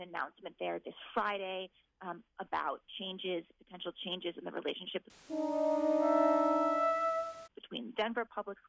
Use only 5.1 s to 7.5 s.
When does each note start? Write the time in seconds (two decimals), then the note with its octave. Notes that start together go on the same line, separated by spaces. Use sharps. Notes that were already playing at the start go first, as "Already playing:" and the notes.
5.31 D4 D#4
6.02 E5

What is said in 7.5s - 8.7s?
between Denver public